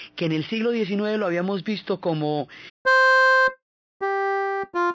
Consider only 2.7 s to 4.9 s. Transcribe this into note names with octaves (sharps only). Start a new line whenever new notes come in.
C5
G4
F4